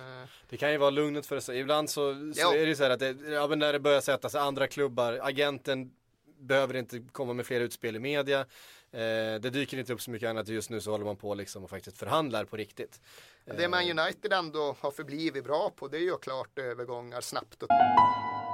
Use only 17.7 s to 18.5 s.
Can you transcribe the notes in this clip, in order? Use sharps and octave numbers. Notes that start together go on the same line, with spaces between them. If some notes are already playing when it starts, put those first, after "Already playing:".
Already playing: F5 G#5
F#5
B5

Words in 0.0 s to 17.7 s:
det kan ju vara lugnet för sig. Ibland så, så Jo. är det ju så här att det, ja, men när det börjar sätta sig andra klubbar, agenten behöver inte komma med fler utspel i media. Eh, det dyker inte upp så mycket annat just nu så håller man på liksom och faktiskt förhandlar på riktigt. Det Man United ändå har förblivit bra på det är ju klart övergångar snabbt och